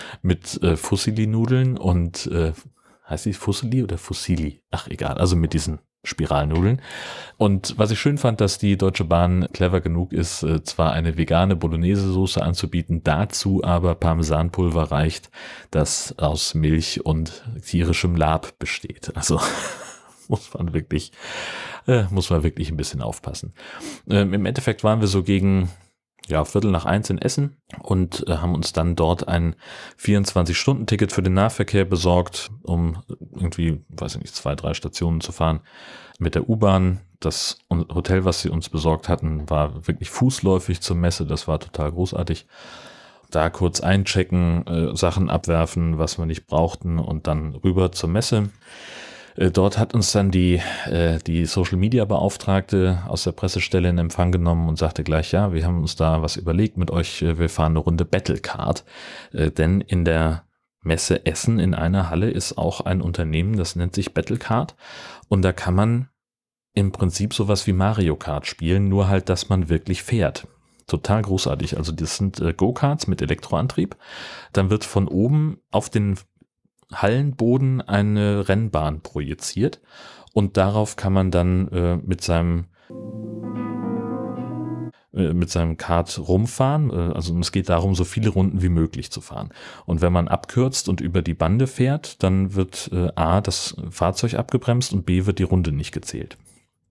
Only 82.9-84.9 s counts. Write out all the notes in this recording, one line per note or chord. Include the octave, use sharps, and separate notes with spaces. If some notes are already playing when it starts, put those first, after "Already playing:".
Already playing: A2 F3 C4
A2
F3
A2 B3
B3
E3
B3
A2 A#3
B3
E3
C4
B2 B3
B3
B2
D#4
B2 E4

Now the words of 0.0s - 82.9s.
mit äh, Fusilli-Nudeln und äh, heißt die Fusilli oder Fusilli? Ach egal, also mit diesen Spiralnudeln. Und was ich schön fand, dass die Deutsche Bahn clever genug ist, äh, zwar eine vegane Bolognese-Soße anzubieten, dazu aber Parmesanpulver reicht, das aus Milch und tierischem Lab besteht. Also muss man wirklich, äh, muss man wirklich ein bisschen aufpassen. Ähm, Im Endeffekt waren wir so gegen ja, Viertel nach eins in Essen und äh, haben uns dann dort ein 24-Stunden-Ticket für den Nahverkehr besorgt, um irgendwie, weiß ich nicht, zwei, drei Stationen zu fahren mit der U-Bahn. Das Hotel, was sie uns besorgt hatten, war wirklich fußläufig zur Messe. Das war total großartig. Da kurz einchecken, äh, Sachen abwerfen, was wir nicht brauchten und dann rüber zur Messe. Äh, dort hat uns dann die, äh, die Social Media Beauftragte aus der Pressestelle in Empfang genommen und sagte gleich, ja, wir haben uns da was überlegt mit euch, äh, wir fahren eine Runde Battlecard. Denn in der Messe Essen in einer Halle ist auch ein Unternehmen, das nennt sich Battlecard. Und da kann man im Prinzip sowas wie Mario Kart spielen, nur halt, dass man wirklich fährt. Total großartig. Also das sind Go-Karts mit Elektroantrieb. Dann wird von oben auf den Hallenboden eine Rennbahn projiziert und darauf kann man dann äh, mit seinem